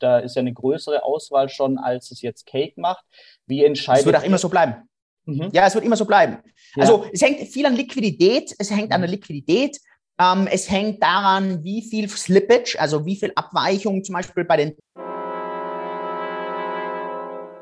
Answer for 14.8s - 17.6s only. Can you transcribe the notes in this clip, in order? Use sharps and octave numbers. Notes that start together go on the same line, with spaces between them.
F3 F#3 G#3 C4 E4